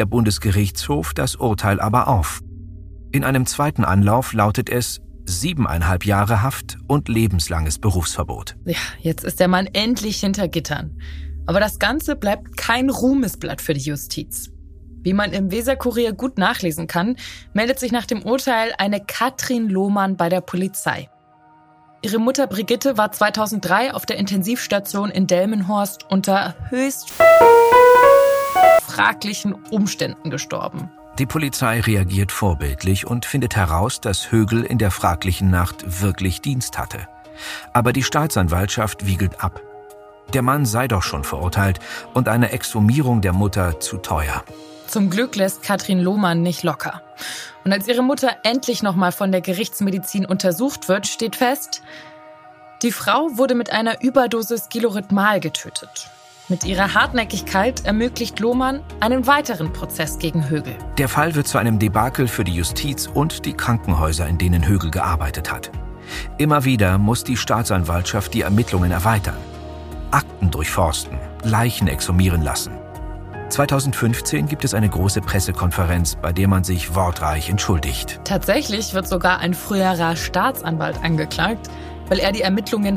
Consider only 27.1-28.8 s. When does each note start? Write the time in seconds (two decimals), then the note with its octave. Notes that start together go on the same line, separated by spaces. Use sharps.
27.20 E5
27.41 A#4
27.72 B4
27.95 B4
28.03 C#5
28.56 F#5
28.63 E5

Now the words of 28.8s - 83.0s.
fraglichen Umständen gestorben. Die Polizei reagiert vorbildlich und findet heraus, dass Högel in der fraglichen Nacht wirklich Dienst hatte. Aber die Staatsanwaltschaft wiegelt ab. Der Mann sei doch schon verurteilt und eine Exhumierung der Mutter zu teuer. Zum Glück lässt Katrin Lohmann nicht locker. Und als ihre Mutter endlich nochmal von der Gerichtsmedizin untersucht wird, steht fest, die Frau wurde mit einer Überdosis Gilorhythmal getötet. Mit ihrer Hartnäckigkeit ermöglicht Lohmann einen weiteren Prozess gegen Högel. Der Fall wird zu einem Debakel für die Justiz und die Krankenhäuser, in denen Högel gearbeitet hat. Immer wieder muss die Staatsanwaltschaft die Ermittlungen erweitern. Akten durchforsten, Leichen exhumieren lassen. 2015 gibt es eine große Pressekonferenz, bei der man sich wortreich entschuldigt. Tatsächlich wird sogar ein früherer Staatsanwalt angeklagt, weil er die Ermittlungen